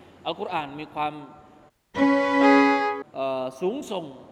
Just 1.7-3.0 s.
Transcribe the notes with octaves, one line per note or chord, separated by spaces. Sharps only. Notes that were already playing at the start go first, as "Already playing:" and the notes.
C#4 B4
G#4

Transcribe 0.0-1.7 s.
อัลกุรอานมีความ